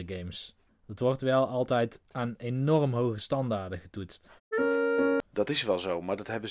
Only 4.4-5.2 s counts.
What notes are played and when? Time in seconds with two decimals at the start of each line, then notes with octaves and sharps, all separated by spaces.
4.53 A4
4.58 C#4 A#4
4.98 C#4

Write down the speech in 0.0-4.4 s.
games. Het wordt wel altijd aan enorm hoge standaarden getoetst.